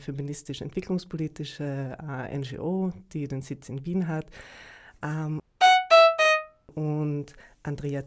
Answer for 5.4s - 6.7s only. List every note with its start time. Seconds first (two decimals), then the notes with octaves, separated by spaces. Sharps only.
5.61 F#5
5.91 E5
6.19 D#5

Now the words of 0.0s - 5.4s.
feministisch-entwicklungspolitische äh, NGO, die den Sitz in Wien hat. Ähm,